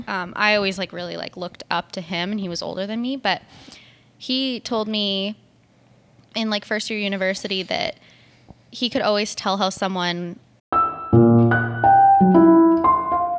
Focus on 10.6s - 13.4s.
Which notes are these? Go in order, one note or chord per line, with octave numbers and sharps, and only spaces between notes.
E6
A#2
F#6
G5
F#3
E4
C6
F5